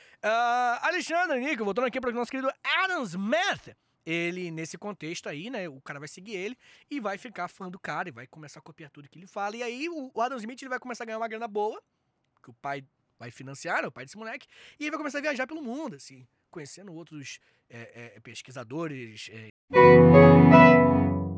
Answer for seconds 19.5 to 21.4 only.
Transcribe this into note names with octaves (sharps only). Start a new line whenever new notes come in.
F#2 C#3 E3 B3 F#4 B4
G#4 C#5
B4 E5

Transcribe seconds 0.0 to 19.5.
Ah, Alexandre Nico, voltando aqui para o nosso querido Adam Smith. Ele, nesse contexto aí, né, o cara vai seguir ele e vai ficar fã do cara e vai começar a copiar tudo que ele fala. E aí o o Adam Smith ele vai começar a ganhar uma grana boa, que o pai vai financiar, né, o pai desse moleque, e ele vai começar a viajar pelo mundo, assim, conhecendo outros é, é, pesquisadores é,